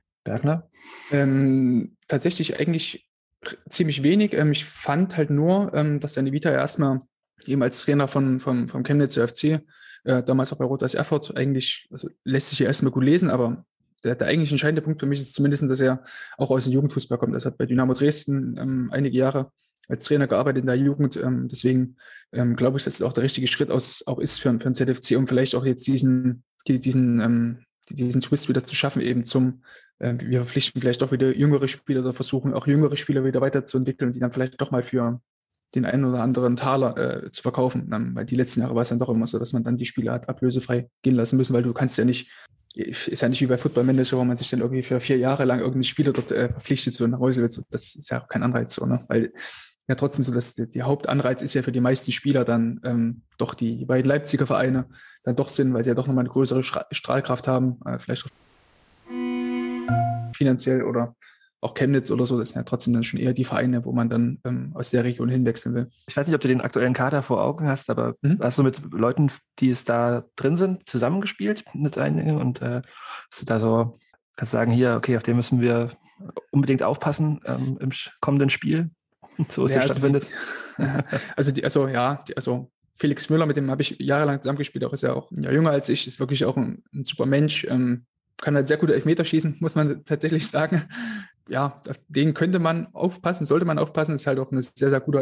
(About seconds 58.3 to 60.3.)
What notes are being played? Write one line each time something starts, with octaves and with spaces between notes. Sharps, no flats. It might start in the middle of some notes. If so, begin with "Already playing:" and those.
B3 F4
A#2 F5